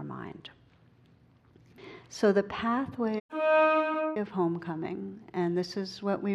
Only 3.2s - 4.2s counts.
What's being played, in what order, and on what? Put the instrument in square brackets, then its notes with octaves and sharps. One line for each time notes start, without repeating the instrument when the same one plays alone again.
[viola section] D#4